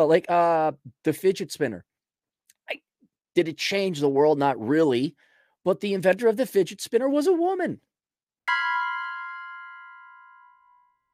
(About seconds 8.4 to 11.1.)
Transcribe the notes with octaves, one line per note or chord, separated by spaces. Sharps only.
B5 C6 F6 G#6 B6 C7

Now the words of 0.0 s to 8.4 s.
Like uh, the fidget spinner. I, did it change the world? Not really, but the inventor of the fidget spinner was a woman.